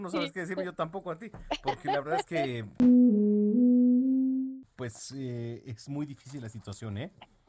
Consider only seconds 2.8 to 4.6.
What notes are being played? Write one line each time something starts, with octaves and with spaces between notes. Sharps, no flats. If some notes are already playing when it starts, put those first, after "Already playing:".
Already playing: B3
G#3
B3
C4